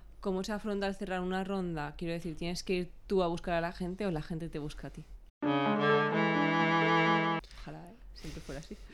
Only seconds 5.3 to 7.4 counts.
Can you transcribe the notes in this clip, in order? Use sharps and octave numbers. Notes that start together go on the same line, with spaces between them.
C#3 D4
G#3
D3
A4
E3 G#3
D4
G#3
A4
G#3